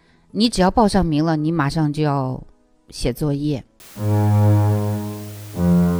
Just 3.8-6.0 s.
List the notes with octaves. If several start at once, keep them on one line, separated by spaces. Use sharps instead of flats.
G#2
F2